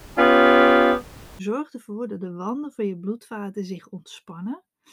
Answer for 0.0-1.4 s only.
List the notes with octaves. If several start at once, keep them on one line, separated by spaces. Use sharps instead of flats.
B3 C#4 F4 G4